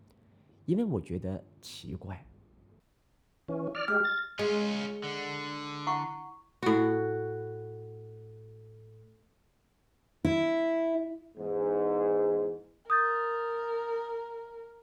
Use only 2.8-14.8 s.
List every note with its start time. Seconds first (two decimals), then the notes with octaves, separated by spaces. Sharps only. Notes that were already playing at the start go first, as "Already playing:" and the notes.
3.48 E3 C#4
3.75 D5 F6
3.88 G#3 G4 F6
4.04 A6
4.39 G#3 C#4 F4
5.04 D3
5.87 E4 F#5 C#6
6.63 A2 F#4
10.25 E4
11.37 E2 G#2
12.90 A#4 D#6 G6 A6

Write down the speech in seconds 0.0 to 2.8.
因为我觉得奇怪，